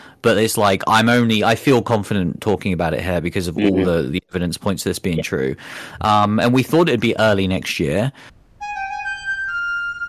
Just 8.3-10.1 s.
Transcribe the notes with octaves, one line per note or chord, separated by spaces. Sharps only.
G#5
G5
G#5
G6
F6